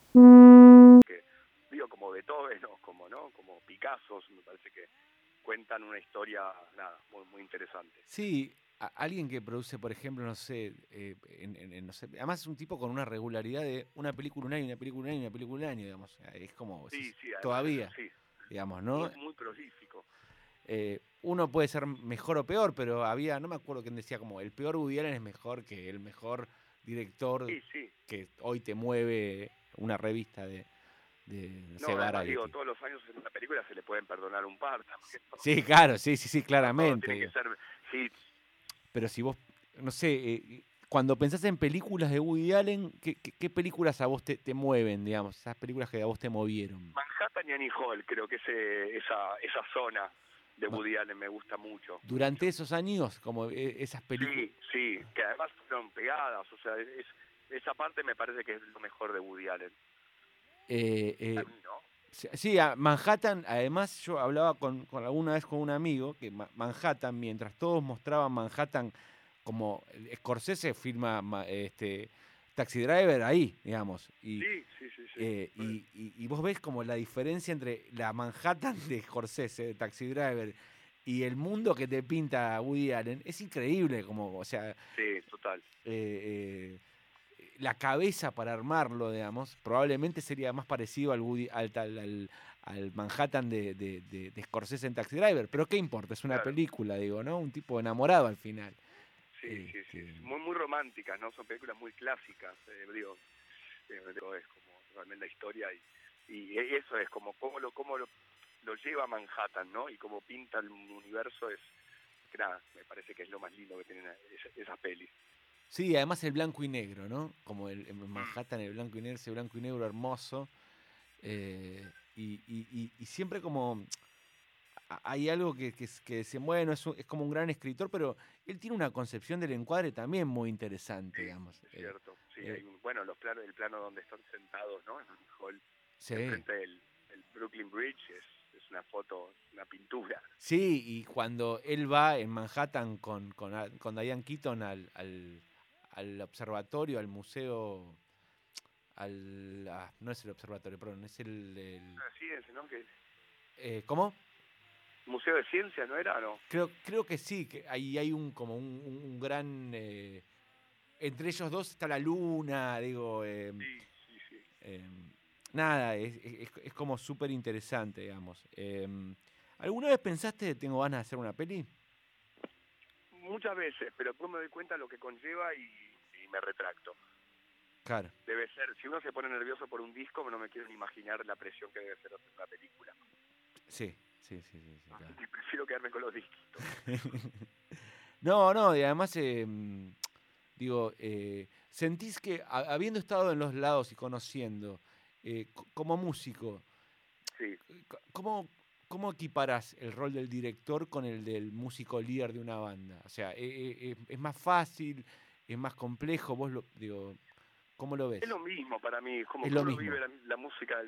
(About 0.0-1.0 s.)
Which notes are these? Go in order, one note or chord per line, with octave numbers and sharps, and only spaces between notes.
B3